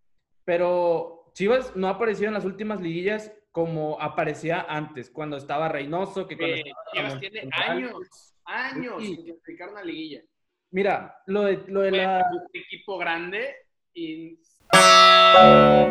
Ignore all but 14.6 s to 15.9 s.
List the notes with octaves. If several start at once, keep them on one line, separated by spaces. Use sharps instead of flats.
F#3 E5 D6 G#6
D2 C#5 F#5